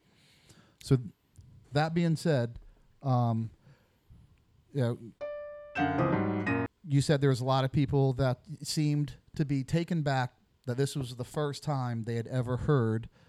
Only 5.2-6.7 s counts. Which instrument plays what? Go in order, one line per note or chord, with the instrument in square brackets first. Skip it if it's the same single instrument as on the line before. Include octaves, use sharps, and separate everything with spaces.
[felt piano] D5
F#2 D3 F5 F#5 G6 E7
C#2 E3 F3 C4 D6 D#6
G#2 F#3 G3
F#2 A#2 A#6 D#7